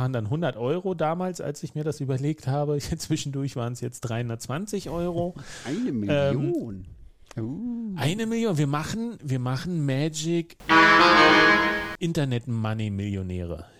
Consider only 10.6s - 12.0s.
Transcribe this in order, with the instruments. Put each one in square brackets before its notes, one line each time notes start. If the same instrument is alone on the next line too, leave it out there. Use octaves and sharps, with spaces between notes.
[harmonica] E3 [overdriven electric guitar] G#3
[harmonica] F3 [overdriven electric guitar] G#3
[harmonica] D#3
[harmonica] E3 [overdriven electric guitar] G#3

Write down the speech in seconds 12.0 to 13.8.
Internet Money Millionäre.